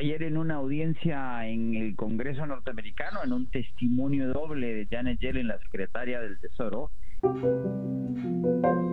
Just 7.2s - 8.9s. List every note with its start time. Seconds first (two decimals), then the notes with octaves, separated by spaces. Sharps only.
7.23 C3 G4
7.43 C3 B4
7.64 G3
7.84 C3
8.04 B3
8.24 F3
8.43 B3 B4
8.64 F3 C5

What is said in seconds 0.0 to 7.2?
Ayer en una audiencia en el Congreso norteamericano, en un testimonio doble de Janet Yellen, la secretaria del Tesoro,